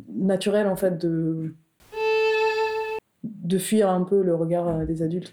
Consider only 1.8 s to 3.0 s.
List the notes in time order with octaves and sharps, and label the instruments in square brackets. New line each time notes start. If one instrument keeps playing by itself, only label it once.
[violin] A4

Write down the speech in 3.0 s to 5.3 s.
de fuir un peu le regard euh, des adultes.